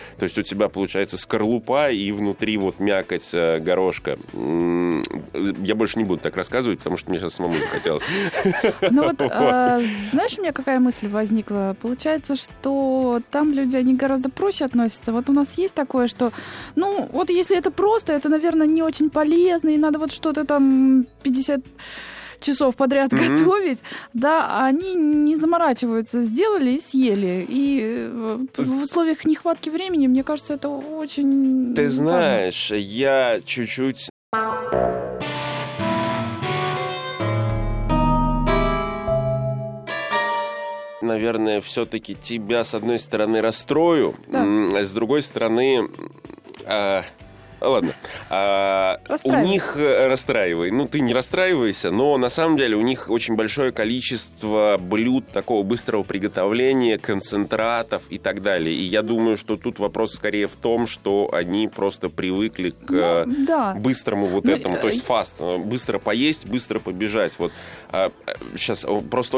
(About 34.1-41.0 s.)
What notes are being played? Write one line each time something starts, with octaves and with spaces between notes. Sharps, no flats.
A3
B4
B1
C2 D4
G2 A#2 E4
D3 G3 F#4
C5
A2 G#3
D1
D#3 B3 D#4 D#5
G#3 E4 G4
C3 E5
E4 C#5 D5
A#4 D5 A#5 D6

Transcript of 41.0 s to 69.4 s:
наверное, все-таки тебя, с одной стороны, расстрою, да. а с другой стороны... А Ладно. А, у них э, расстраивай. Ну, ты не расстраивайся, но на самом деле у них очень большое количество блюд такого быстрого приготовления, концентратов и так далее. И я думаю, что тут вопрос скорее в том, что они просто привыкли к ну, э, да. быстрому вот ну, этому, то есть э, фаст, быстро поесть, быстро побежать. Вот а, сейчас просто